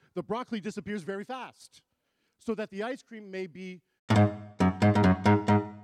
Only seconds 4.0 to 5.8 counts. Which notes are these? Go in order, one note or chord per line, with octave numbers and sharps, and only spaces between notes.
A2
G#2
F#2
G#2
G#2
F#2
G#2
G#2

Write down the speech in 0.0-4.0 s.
The broccoli disappears very fast so that the ice cream may be